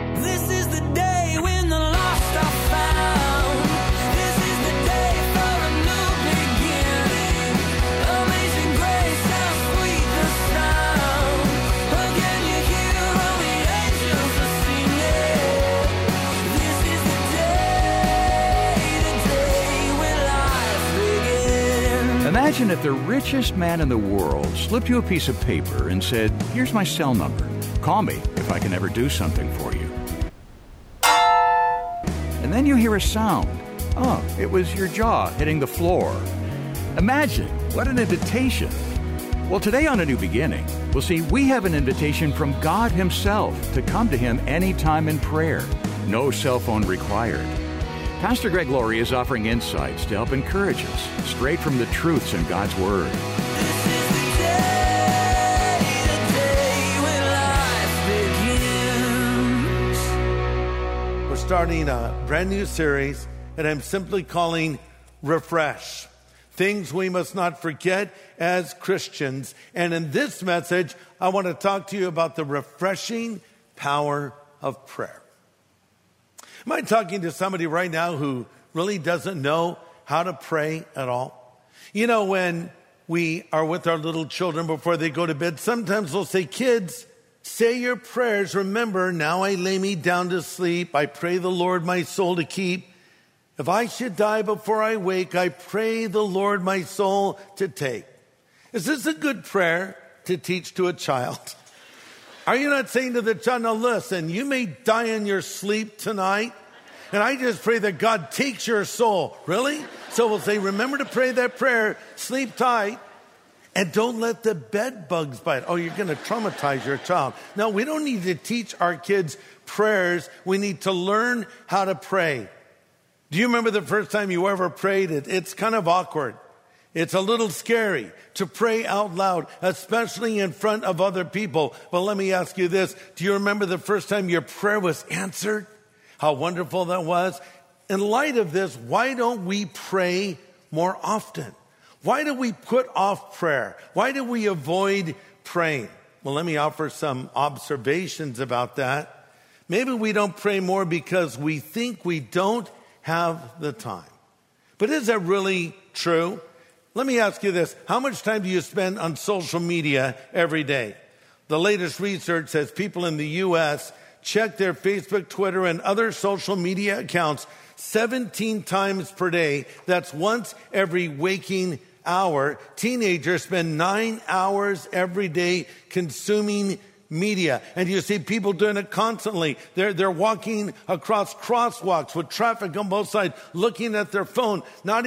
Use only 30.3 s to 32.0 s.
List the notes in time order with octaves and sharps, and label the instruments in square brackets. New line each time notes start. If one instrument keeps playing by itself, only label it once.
[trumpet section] B4 A5 [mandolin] F5 A#5 E6